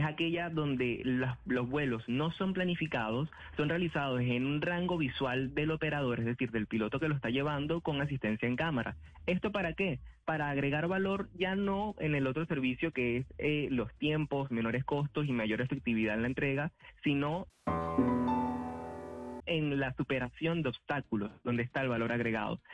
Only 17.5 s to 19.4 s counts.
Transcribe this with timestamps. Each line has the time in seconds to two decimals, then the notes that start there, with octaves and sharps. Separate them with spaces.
17.67 E2 C6
17.87 C6
17.98 B2 B3
18.08 B5
18.27 A5